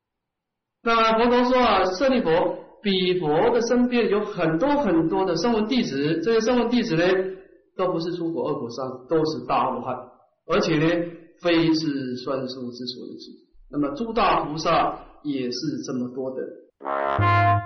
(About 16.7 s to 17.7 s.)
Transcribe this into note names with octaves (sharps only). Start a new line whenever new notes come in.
C#2
G#2 F4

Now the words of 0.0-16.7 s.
那佛陀说啊，舍利佛，彼佛的身边有很多很多的声闻弟子，这些声闻弟子呢，都不是出国二果上，都是大阿罗汉，而且呢，非是算数之所能知。那么诸大菩萨也是这么多的。